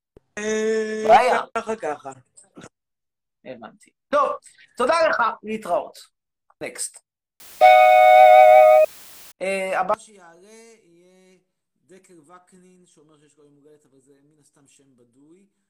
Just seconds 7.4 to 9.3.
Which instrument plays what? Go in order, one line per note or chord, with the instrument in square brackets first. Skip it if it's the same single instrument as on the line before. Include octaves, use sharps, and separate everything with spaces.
[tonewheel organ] D#5 [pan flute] F#5